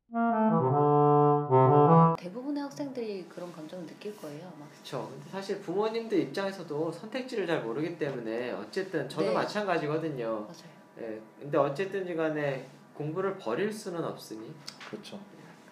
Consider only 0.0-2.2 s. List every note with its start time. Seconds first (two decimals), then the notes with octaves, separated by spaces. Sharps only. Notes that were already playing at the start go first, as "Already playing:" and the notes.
0.12 A#3
0.31 A3
0.51 E3
0.60 C3
0.70 D3
1.49 C3
1.68 D3
1.87 E3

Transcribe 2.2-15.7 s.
대부분의 학생들이 그런 감정을 느낄 거예요 아마. 그렇죠. 근데 사실 부모님들 입장에서도 선택지를 잘 모르기 때문에 어쨌든 저도 네. 마찬가지거든요. 맞아요. 예. 근데 어쨌든 간에 공부를 버릴 수는 없으니 그렇죠.